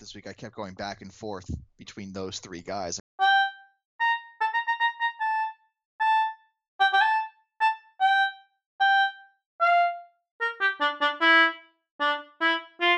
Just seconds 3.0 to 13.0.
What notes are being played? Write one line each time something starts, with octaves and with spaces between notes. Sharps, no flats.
G5
A#5
A5
A#5
A#5
A#5
A#5
A5
A5
G5
G5
A5
A5
G5
G5
F5
A#4
G4
D4
D4
E4
D4
E4
F4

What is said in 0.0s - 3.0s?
this week, I kept going back and forth between those three guys.